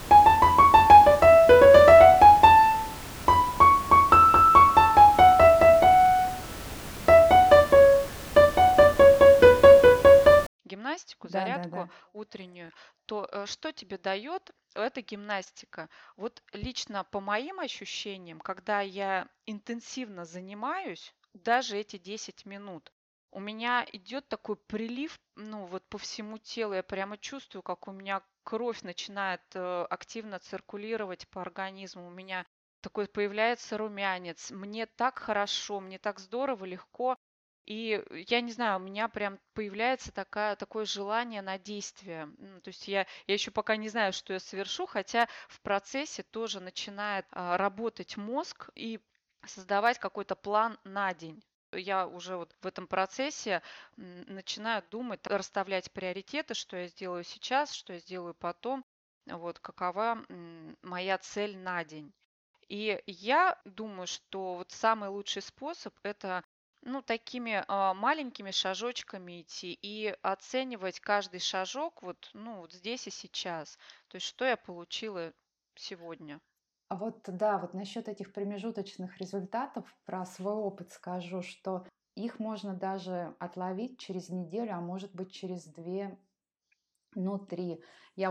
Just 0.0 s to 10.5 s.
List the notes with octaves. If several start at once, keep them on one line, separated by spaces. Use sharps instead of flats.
G#5
A5
B5
C#6
A5
G#5
D5
E5
B4
C#5
D5
E5
F#5
G#5
A5
B5
C#6
C#6
E6
E6
C#6
A5
G#5
F#5
E5
E5
F#5
E5
F#5
D5
C#5
D5
F#5
D5
C#5
C#5
B4
C#5
B4
C#5
D5